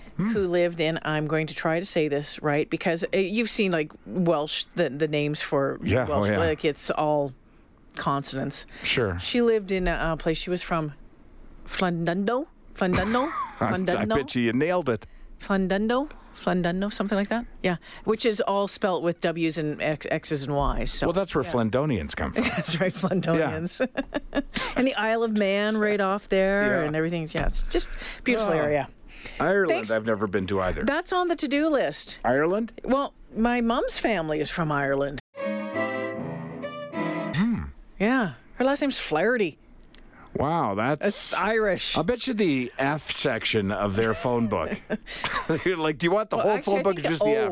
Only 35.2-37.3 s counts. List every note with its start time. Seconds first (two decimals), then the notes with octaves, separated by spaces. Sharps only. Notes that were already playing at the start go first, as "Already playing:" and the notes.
35.39 G#3 D#4 C#5
35.72 A2 A3 C4 E4 G4 E5
36.14 E2 C#3
36.61 D5
36.93 E3 F3 G#3 C#4 D#4 E4